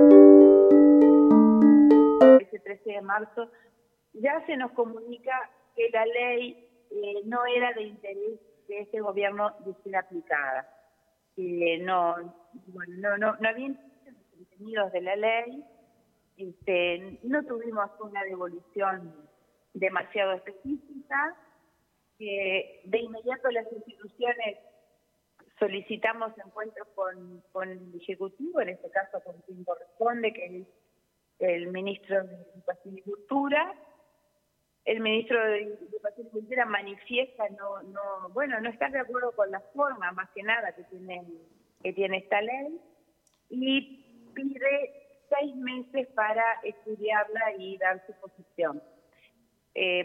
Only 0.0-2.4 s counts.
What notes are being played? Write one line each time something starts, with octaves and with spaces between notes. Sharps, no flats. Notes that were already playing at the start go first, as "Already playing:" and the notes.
Already playing: D4 B4 D5
G4
A4
D4
A4
A3
D4
A4
C4 C5 E5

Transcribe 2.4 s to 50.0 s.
ese 13 de marzo ya se nos comunica que la ley eh, no era de interés de este gobierno de ser aplicada. Eh, no, bueno, no, no, no había contenidos de la ley, este, no tuvimos una devolución demasiado específica. de inmediato las instituciones solicitamos encuentros con, con el Ejecutivo, en este caso con quien corresponde, que es el ministro de Educación y Cultura. El ministro de Educación y Cultura manifiesta no, no, bueno, no está de acuerdo con la forma, más que nada, que tiene, que tiene esta ley. Y pide seis meses para estudiarla y dar su posición. Eh,